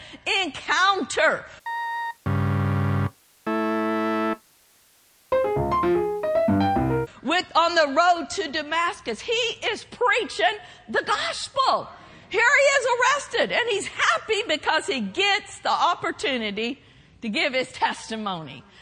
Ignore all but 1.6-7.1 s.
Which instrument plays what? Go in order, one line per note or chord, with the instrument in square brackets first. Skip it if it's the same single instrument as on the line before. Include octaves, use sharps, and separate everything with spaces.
[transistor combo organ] A#5
G2 C#3
A3 E4
[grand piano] C5
G#4
C#2
C6
F3
G#4
D#5
E5
G2
G5
C2
A#4